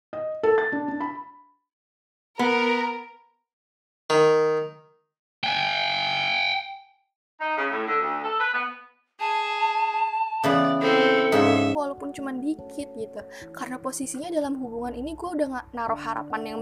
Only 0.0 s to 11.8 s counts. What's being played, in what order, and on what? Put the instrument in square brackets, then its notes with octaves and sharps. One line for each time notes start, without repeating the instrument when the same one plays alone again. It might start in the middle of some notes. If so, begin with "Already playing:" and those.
[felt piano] D#5
A4
A6
D4
D4
B5
[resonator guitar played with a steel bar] B3 [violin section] A#4
[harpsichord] D#3
[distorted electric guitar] G5 G#5
[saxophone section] D#4
C#3
A2
D3
D2
A4
B4
B3
[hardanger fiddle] G#4 [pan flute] A5
[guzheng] C#3 E3 B3 [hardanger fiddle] D5
[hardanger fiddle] C4 E4 [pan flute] A4
[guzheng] G#2 C#3 F3 [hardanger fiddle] E5